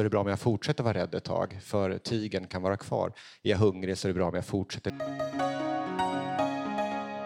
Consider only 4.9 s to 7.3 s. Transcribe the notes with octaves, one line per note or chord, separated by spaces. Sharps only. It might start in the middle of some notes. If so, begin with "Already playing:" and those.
Already playing: C#3
D#5
C#3
D#5
C#3
C#5 F#5
D#4
F#3
F#5 A#5
C#3
C#4 D#5 G#5
G#3
D#5 G#5
C#4